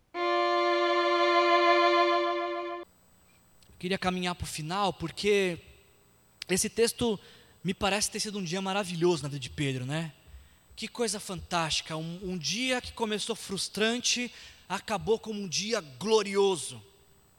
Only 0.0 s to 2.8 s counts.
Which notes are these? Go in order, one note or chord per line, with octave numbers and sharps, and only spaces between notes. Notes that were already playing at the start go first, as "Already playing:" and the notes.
F4 D5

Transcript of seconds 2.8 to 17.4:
Eu queria caminhar para o final, porque esse texto me parece ter sido um dia maravilhoso na vida de Pedro, né? Que coisa fantástica! Um, um dia que começou frustrante, acabou como um dia glorioso.